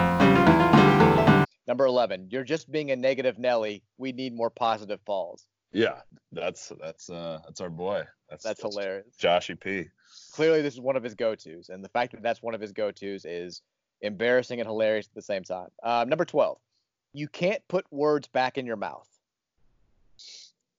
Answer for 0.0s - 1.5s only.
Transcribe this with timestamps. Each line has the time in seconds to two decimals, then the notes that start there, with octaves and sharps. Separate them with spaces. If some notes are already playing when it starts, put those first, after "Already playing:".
Already playing: F2
0.20 C#3 G3
0.35 F4
0.47 E2 E4
0.60 F4
0.73 D3 G3 F4
0.87 G4
1.00 E2 A4
1.18 E5
1.27 D3 G3